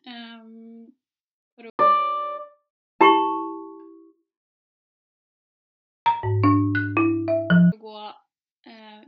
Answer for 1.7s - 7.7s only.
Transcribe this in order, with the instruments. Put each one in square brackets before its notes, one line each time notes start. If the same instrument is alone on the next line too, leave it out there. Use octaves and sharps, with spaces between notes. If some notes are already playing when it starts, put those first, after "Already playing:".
[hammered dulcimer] D5
[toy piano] E4 G4 C#6 [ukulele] A5
[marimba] A#5
G#2
D4
F#6
E4
E5
F3